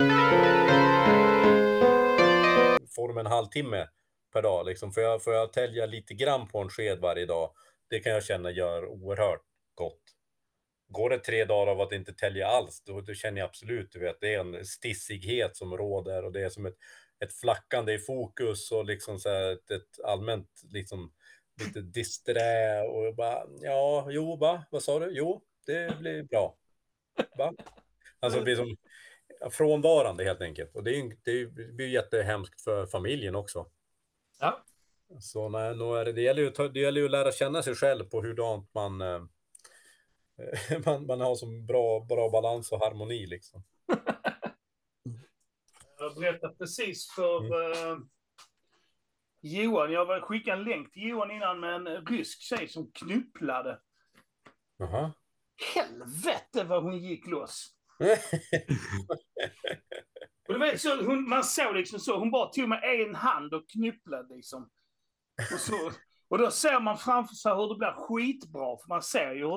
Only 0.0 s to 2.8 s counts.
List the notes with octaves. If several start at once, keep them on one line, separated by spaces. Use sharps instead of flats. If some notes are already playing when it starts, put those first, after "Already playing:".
Already playing: C#3 B4
A4
A#4
F3
B4
C#3 C5
G#3
G#3
B3
F3 D5
D#5
B3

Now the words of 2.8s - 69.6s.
få dem en halvtimme per dag. Liksom. Får, jag, får jag tälja lite grann på en sked varje dag, det kan jag känna gör oerhört gott. Går det tre dagar av att inte tälja alls, då, då känner jag absolut, du vet, det är en stissighet som råder och det är som ett ett flackande i fokus och liksom så här ett, ett allmänt liksom lite disträ och bara ja, jo, va, vad sa du? Jo, det blir bra. Va? Alltså det blir som frånvarande helt enkelt. Och det, är, det blir jättehemskt för familjen också. Ja. Så nej, nog är det, det, gäller ju, det gäller ju att lära känna sig själv på hur man, eh, man, man har som bra, bra balans och harmoni liksom. Jag berättade precis för mm. uh, Johan. Jag skickade en länk till Johan innan med en rysk tjej som knupplade. Jaha. Helvete vad hon gick loss. och vet, så hon, man såg liksom så. Hon bara tog med en hand och knupplade liksom. Och så, Och då ser man framför sig hur det blir skitbra, för man ser ju hur